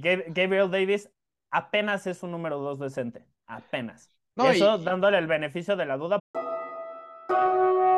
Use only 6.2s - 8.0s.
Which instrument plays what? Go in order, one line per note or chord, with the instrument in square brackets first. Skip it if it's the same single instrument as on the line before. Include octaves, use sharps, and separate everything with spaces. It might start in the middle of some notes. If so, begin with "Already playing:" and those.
[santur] E5 D#6
F#4 D#5 F#5